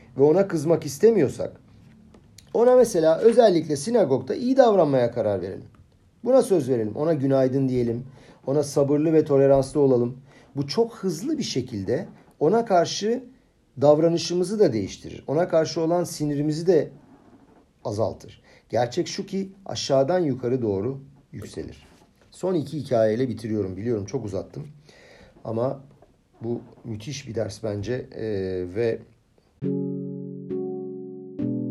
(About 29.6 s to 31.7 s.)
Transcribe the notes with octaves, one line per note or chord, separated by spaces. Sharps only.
C#3 F#3 C#4 G#4
G#3 C#4 F#4
B2 G#3 B3 D4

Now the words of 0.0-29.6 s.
ve ona kızmak istemiyorsak, ona mesela özellikle sinagogda iyi davranmaya karar verelim. Buna söz verelim. Ona günaydın diyelim. Ona sabırlı ve toleranslı olalım. Bu çok hızlı bir şekilde ona karşı davranışımızı da değiştirir. Ona karşı olan sinirimizi de azaltır. Gerçek şu ki aşağıdan yukarı doğru yükselir. Son iki hikayeyle bitiriyorum. Biliyorum çok uzattım. Ama bu müthiş bir ders bence ee, ve